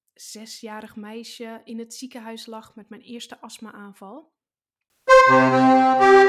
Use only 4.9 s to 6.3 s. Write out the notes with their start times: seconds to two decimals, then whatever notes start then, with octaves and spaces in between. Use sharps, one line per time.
5.09 C5
5.29 C3
5.51 C4
6.00 G4